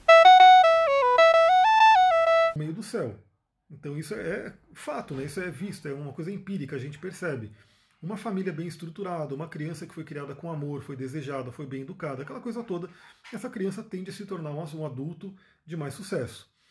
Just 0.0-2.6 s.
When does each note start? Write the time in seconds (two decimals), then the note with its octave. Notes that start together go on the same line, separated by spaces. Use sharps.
0.09 E5
0.25 F#5
0.40 F#5
0.64 E5
0.87 C#5
1.02 B4
1.18 E5
1.34 E5
1.49 F#5
1.64 A5
1.80 A5
1.96 F#5
2.11 E5
2.27 E5